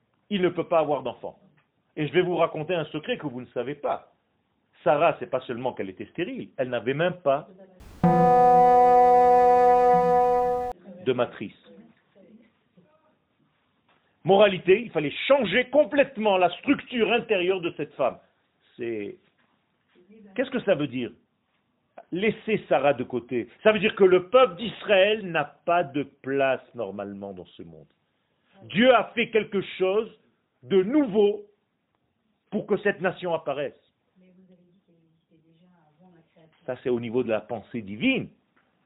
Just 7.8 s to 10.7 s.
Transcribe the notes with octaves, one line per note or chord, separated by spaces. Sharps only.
F3 B3